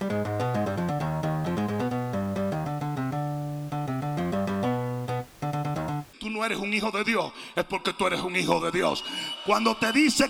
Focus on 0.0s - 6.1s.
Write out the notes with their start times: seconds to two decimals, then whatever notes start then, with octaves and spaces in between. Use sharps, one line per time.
0.01 G3
0.10 G#2 G#3
0.25 G#2 G#3
0.40 B2 B3
0.54 G#2 G#3
0.66 G2 G3
0.77 F2 F3
0.88 D3
1.00 D#2 D#3
1.23 D#2 D#3
1.46 F2 F3
1.57 G#2 G#3
1.68 G#2 G#3
1.79 B2 B3
1.91 B2 B3
2.13 G2 G3
2.36 G2 G3
2.52 D#2 D#3
2.66 D3
2.81 D3
2.97 C3
3.12 D3
3.72 D3
3.88 C3
4.02 D3
4.17 F2 F3
4.32 G2 G3
4.47 G2 G3
4.63 B2 B3
5.08 B2 B3
5.42 D3
5.53 D3
5.65 D3
5.76 D#2 D#3
5.88 D3